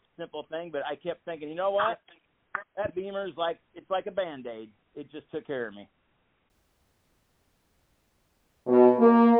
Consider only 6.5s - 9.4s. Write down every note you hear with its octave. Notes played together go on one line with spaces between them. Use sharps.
B2
A#3